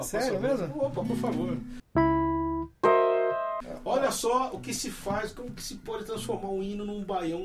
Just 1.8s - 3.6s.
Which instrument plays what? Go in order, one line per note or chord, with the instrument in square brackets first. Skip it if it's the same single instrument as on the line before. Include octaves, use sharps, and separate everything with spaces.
[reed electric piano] C#2 E4 B5
[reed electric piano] F#4 A#4 [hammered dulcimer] C5 D#5 E5